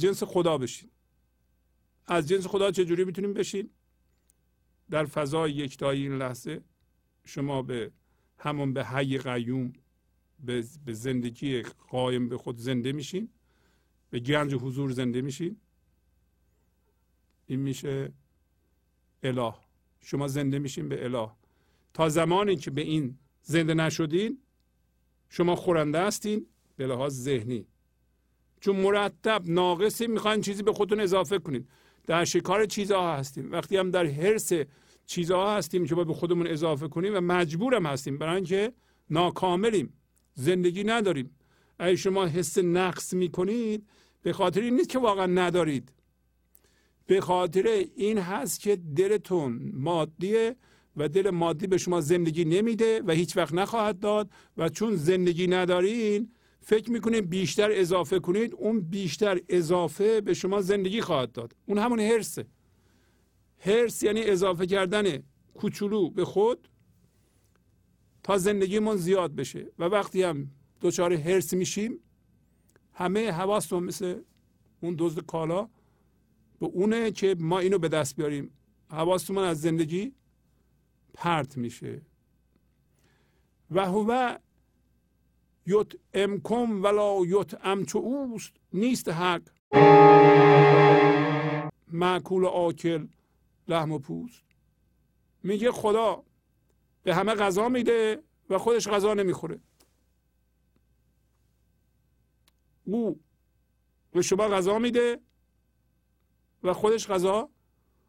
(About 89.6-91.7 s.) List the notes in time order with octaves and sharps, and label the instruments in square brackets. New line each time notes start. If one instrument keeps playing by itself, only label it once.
[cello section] D3 D#3 [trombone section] G#4